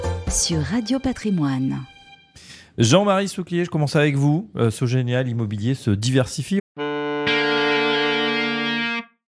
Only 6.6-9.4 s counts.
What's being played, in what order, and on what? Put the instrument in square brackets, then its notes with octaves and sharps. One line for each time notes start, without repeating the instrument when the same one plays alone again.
[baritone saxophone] D3
[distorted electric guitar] A#3